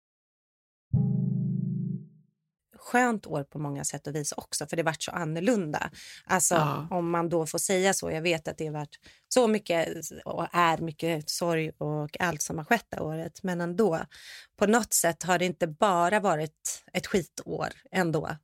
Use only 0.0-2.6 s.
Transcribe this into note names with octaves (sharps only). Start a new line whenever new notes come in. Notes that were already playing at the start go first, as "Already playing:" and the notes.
C3 D#3 F#3 G#3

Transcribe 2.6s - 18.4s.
skönt år på många sätt och vis också, för det varit så annorlunda. Alltså ja. om man då får säga så. Jag vet att det har varit så mycket och är mycket sorg och allt som har skett det året, men ändå. På något sätt har det inte bara varit ett skitår ändå.